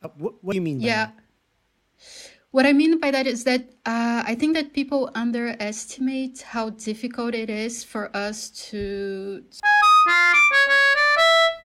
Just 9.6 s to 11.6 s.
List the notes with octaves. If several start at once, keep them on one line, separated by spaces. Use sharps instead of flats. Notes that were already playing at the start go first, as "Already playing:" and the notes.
G#5
D#6
F4
D6
C#5
C#5
D5
E5